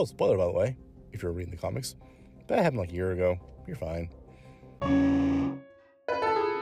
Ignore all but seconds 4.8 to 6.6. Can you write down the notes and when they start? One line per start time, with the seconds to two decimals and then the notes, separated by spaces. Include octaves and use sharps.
4.81 E2 C#3 F#3 C#4 C#5
6.08 B4
6.22 A4
6.36 G#4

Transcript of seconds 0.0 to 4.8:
spoiler by the way, if you're reading the comics, that happened like a year ago. You're fine.